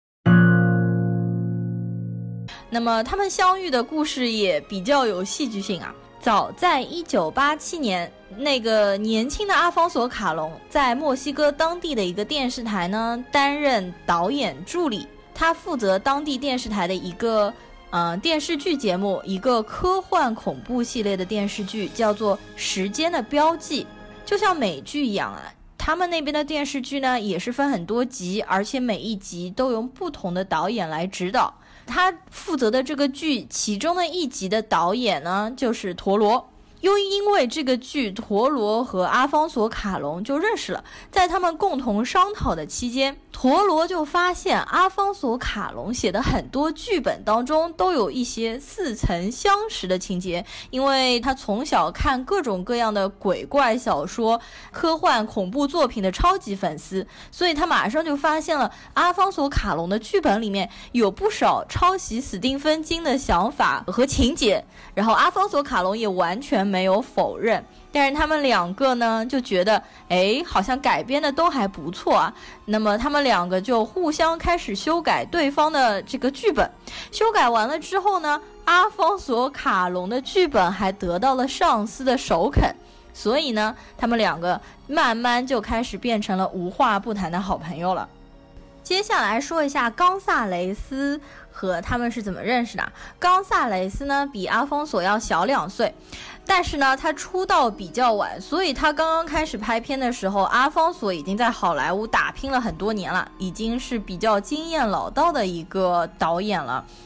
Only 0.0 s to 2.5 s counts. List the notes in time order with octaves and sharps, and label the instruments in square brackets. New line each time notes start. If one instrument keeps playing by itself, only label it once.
[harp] A#2 F3 C#4 F#6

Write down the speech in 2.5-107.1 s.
那么他们相遇的故事也比较有戏剧性啊。早在一九八七年，那个年轻的阿方索卡隆在墨西哥当地的一个电视台呢担任导演助理，他负责当地电视台的一个嗯电视剧节目，一个科幻恐怖系列的电视剧，叫做《时间的标记》，就像美剧一样啊。他们那边的电视剧呢，也是分很多集，而且每一集都由不同的导演来指导。他负责的这个剧，其中的一集的导演呢，就是陀螺。又因为这个剧，陀螺和阿方索卡隆就认识了。在他们共同商讨的期间，陀螺就发现阿方索卡隆写的很多剧本当中都有一些似曾相识的情节。因为他从小看各种各样的鬼怪小说、科幻恐怖作品的超级粉丝，所以他马上就发现了阿方索卡隆的剧本里面有不少抄袭史蒂芬金的想法和情节。然后阿方索卡隆也完全。没有否认，但是他们两个呢就觉得，哎，好像改编的都还不错啊。那么他们两个就互相开始修改对方的这个剧本。修改完了之后呢，阿方索卡隆的剧本还得到了上司的首肯，所以呢，他们两个慢慢就开始变成了无话不谈的好朋友了。接下来说一下冈萨雷斯和他们是怎么认识的。冈萨雷斯呢比阿方索要小两岁。但是呢，他出道比较晚，所以他刚刚开始拍片的时候，阿方索已经在好莱坞打拼了很多年了，已经是比较经验老道的一个导演了。